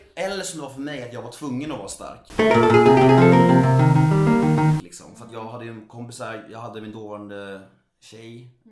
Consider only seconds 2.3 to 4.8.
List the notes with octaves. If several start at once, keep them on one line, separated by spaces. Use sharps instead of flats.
A3
A#2 A#4
A4
A#2 G#4
C3 G#4
C3 G4
G#4
F3 A4
A#3 A#4
C3
C3
D#3
D#3
G3
A#3
D#3
D#3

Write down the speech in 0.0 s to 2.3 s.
Eller som det var för mig, att jag var tvungen att vara stark.